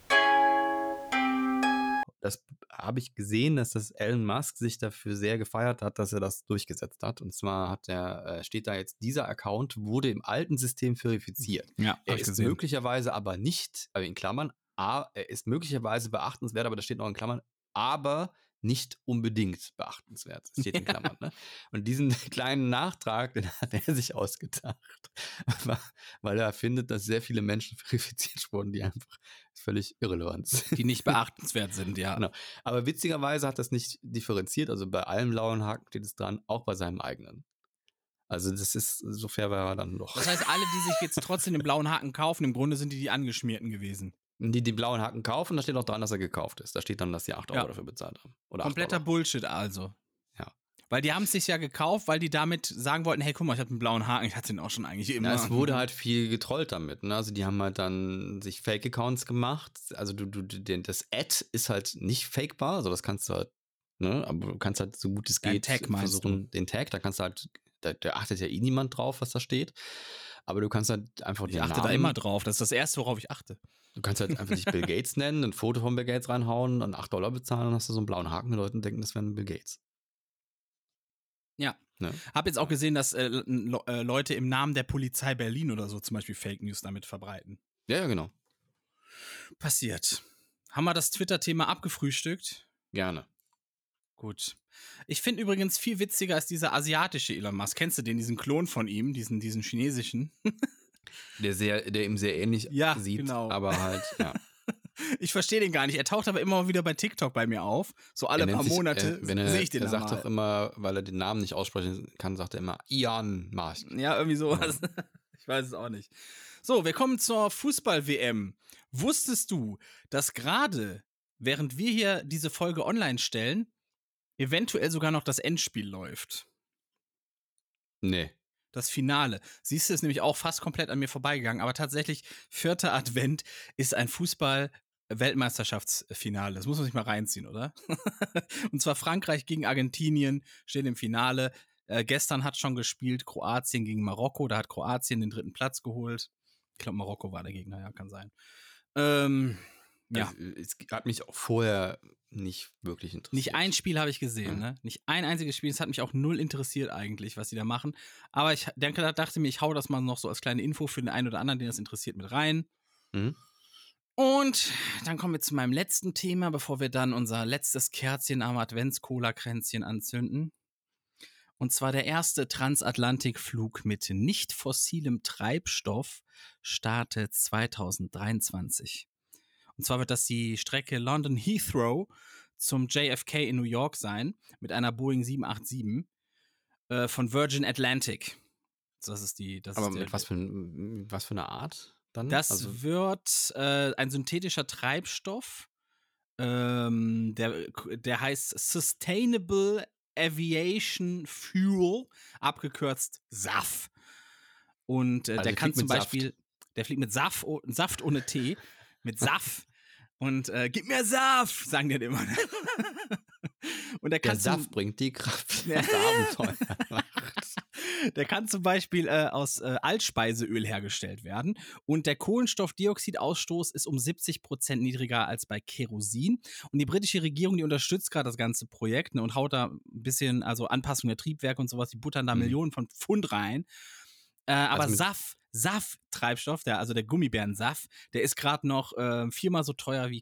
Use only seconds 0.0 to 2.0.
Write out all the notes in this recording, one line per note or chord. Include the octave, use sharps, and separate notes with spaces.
C#4 E4 G#4 G#5
C4 G4
G#5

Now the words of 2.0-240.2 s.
das habe ich gesehen, dass das Elon Musk sich dafür sehr gefeiert hat, dass er das durchgesetzt hat. Und zwar hat er, äh, steht da jetzt, dieser Account wurde im alten System verifiziert. ja, Er ist gesehen. möglicherweise aber nicht, also in Klammern, A, er ist möglicherweise beachtenswert, aber da steht noch in Klammern, aber nicht unbedingt beachtenswert. Das steht in Klammern. Ne? Und diesen kleinen Nachtrag, den hat er sich ausgedacht, weil er findet, dass sehr viele Menschen verifiziert wurden, die einfach völlig irrelevant sind. Die nicht beachtenswert sind, ja. Genau. Aber witzigerweise hat das nicht differenziert. Also bei allem blauen Haken steht es dran, auch bei seinem eigenen. Also das ist, so fair war er dann doch. Das heißt, alle, die sich jetzt trotzdem den blauen Haken kaufen, im Grunde sind die die Angeschmierten gewesen. Die die blauen Haken kaufen, da steht auch dran, dass er gekauft ist. Da steht dann, dass sie 8 Euro Ja. dafür bezahlt haben. Oder 8 Kompletter. Bullshit also. Ja. Weil die haben es sich ja gekauft, weil die damit sagen wollten, hey, guck mal, ich habe einen blauen Haken, ich hatte den auch schon eigentlich immer. Ja, es wurde halt viel getrollt damit. Ne? Also die haben halt dann sich Fake-Accounts gemacht. Also du, du, den, das Ad ist halt nicht fakebar, also das kannst du halt, ne, aber du kannst halt so gut es geht Tag meinst versuchen, den Tag, da kannst du halt, da, da achtet ja eh niemand drauf, was da steht. Aber du kannst halt einfach ich den achte Namen, da immer drauf. Das ist das Erste, worauf ich achte. Du kannst halt einfach dich Bill Gates nennen, ein Foto von Bill Gates reinhauen und 8 Dollar bezahlen und hast du so einen blauen Haken. Die Leute denken, das wären Bill Gates. Ja. Ne? Hab jetzt auch gesehen, dass äh, äh, Leute im Namen der Polizei Berlin oder so zum Beispiel Fake News damit verbreiten. Ja, ja, genau. Passiert. Haben wir das Twitter-Thema abgefrühstückt? Gerne. Gut. Ich finde übrigens viel witziger als dieser asiatische Elon Musk. Kennst du den, diesen Klon von ihm, diesen, diesen chinesischen? Der sehr, der ihm sehr ähnlich Ja, sieht, genau. aber halt, ja. Ich verstehe den gar nicht. Er taucht aber immer wieder bei TikTok bei mir auf. So alle paar sich, Monate äh, er, sehe ich den er sagt doch immer, weil er den Namen nicht aussprechen kann, sagt er immer Ian Marsch. Ja, irgendwie sowas. Ich weiß es auch nicht. So, wir kommen zur Fußball-WM. Wusstest du, dass gerade, während wir hier diese Folge online stellen, eventuell sogar noch das Endspiel läuft? Nee. Das Finale. Siehst du, ist nämlich auch fast komplett an mir vorbeigegangen. Aber tatsächlich, vierter Advent ist ein Fußball-Weltmeisterschaftsfinale. Das muss man sich mal reinziehen, oder? Und zwar Frankreich gegen Argentinien steht im Finale. Äh, gestern hat schon gespielt Kroatien gegen Marokko. Da hat Kroatien den dritten Platz geholt. Ich glaube, Marokko war der Gegner, ja, kann sein. Ähm, ja, Also, es hat mich auch vorher nicht wirklich interessiert. nicht ein Spiel habe ich gesehen, Mhm. ne? Nicht ein einziges Spiel. Es hat mich auch null interessiert eigentlich, was die da machen. Aber ich denke, da dachte mir, ich hau das mal noch so als kleine Info für den einen oder anderen, den das interessiert, mit rein. Mhm. Und dann kommen wir zu meinem letzten Thema, bevor wir dann unser letztes Kerzchen am Advents-Cola-Kränzchen anzünden. Und zwar der erste Transatlantikflug mit nicht fossilem Treibstoff startet 2023. Und zwar wird das die Strecke London Heathrow zum JFK in New York sein mit einer Boeing 787 äh, von Virgin Atlantic. So, Das ist die. Das Aber ist der, mit was für, was für eine Art dann? das also, wird äh, ein synthetischer Treibstoff, ähm, der, der heißt Sustainable Aviation Fuel, abgekürzt SAF. Und äh, Also der kann zum mit Saft. Beispiel, der fliegt mit Saft, Saft ohne T, mit SAF. Und äh, gib mir Saft, sagen die dann immer. Und der der kann zum- Saft bringt die Kraft, das Abenteuer macht. Der kann zum Beispiel äh, aus äh, Altspeiseöl hergestellt werden. Und der Kohlenstoffdioxidausstoß ist um 70 Prozent niedriger als bei Kerosin. Und die britische Regierung, die unterstützt gerade das ganze Projekt ne, und haut da ein bisschen, also Anpassung der Triebwerke und sowas, die buttern da Mhm. Millionen von Pfund rein. Äh, aber Also mit- SAF, SAF-Treibstoff, der, also der Gummibären-SAF, der ist gerade noch äh, viermal so teuer wie